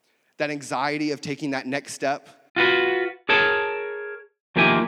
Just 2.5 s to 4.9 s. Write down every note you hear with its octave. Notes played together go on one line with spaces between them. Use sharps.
F4 F#4 B4
G#4 A#4 C#5 A5
D#2 F3 A#3 G4 E5 G#5